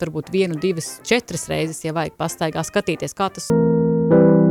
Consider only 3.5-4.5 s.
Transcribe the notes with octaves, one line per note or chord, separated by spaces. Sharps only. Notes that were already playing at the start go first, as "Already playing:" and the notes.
Already playing: E3 A3 C4 A#4
E3 G3 C4 B4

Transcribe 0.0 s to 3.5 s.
varbūt vienu, divas, četras reizes, ja vajag pastaigā skatīties, kā tas